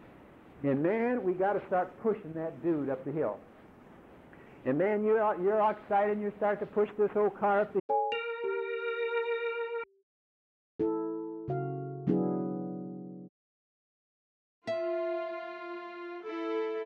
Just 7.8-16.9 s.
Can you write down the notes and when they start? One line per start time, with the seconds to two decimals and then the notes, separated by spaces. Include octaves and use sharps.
7.89 A4 C#5 G#5
8.12 A#4 F7
8.43 G4
10.80 E4 A4
11.48 C#3 F#4 F5
12.07 F#3 B3 D4 E4 G#4
14.67 F4 E5
16.23 E4 A4